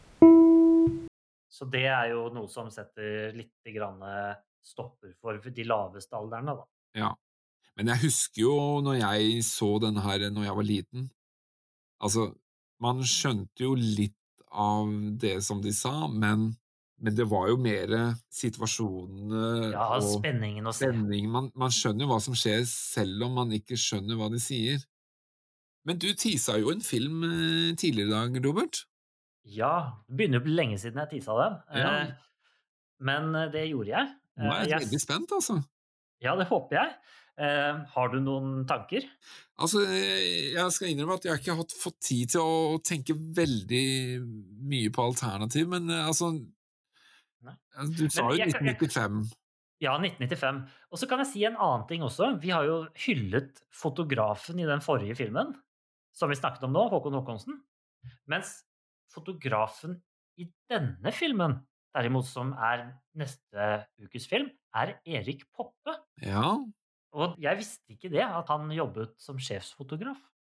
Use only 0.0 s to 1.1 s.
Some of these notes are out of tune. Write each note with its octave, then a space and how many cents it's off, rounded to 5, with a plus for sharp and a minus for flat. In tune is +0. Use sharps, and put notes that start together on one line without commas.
E4 -5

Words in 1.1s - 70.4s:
Så det er jo noe som setter litt grann stopper for de laveste alderne, da. ja. Men jeg husker jo når jeg så den her når jeg var liten. Altså, man skjønte jo litt av det som de sa, men, men det var jo mer situasjonene Ja, og spenningen se. Man, man skjønner jo hva som skjer, selv om man ikke skjønner hva de sier. Men du tisa jo en film eh, tidligere i dag, Robert. Ja, det begynner jo lenge siden jeg tisa den. Ja. Eh, Men eh, det gjorde jeg. Nå er jeg veldig spent, altså. Ja, det håper jeg. Har du noen tanker? Altså, Jeg skal innrømme at jeg har ikke hatt fått tid til å tenke veldig mye på alternativ, men altså Nei. Du sa jo jeg kan- jeg- 1995. Ja, 1995. Og så kan jeg si en annen ting også. Vi har jo hyllet fotografen i den forrige filmen, som vi snakket om nå, Håkon Håkonsen. Mens fotografen i denne filmen, derimot som er neste ukes film, er Erik Poppe. Ja. Og jeg visste ikke det, at han jobbet som sjefsfotograf.